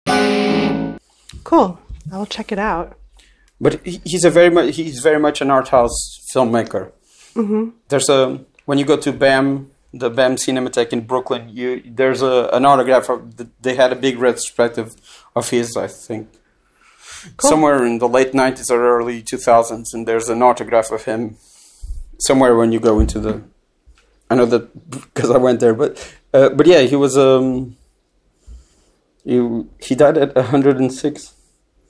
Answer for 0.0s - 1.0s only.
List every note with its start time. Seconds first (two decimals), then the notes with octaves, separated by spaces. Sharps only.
0.07 G3 G#3 C4 C#4 G#4 D5 F#5 F#6
0.49 A1